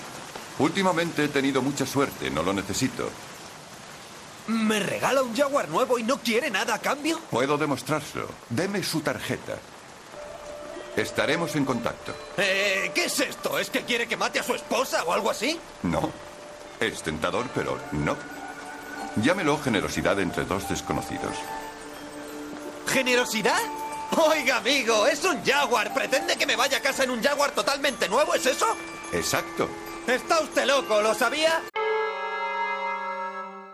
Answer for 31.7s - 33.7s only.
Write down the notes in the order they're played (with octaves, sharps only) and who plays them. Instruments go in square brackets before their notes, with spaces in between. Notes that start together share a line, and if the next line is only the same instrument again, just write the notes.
[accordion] G3 C#5 E6 [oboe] G#4 [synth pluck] A4 [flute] A#5